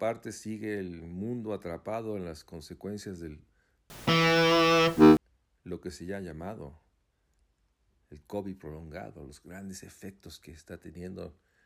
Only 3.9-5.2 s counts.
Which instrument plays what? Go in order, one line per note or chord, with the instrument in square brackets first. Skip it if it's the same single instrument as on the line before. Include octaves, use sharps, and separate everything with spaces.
[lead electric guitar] E3
[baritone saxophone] D#2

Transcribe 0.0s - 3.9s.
parte sigue el mundo atrapado en las consecuencias de